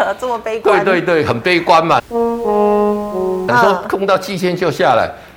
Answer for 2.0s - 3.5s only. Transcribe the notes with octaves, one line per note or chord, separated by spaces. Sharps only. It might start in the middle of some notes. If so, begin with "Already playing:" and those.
A#3
G#3
F#3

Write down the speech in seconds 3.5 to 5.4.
你说空到七千就下来。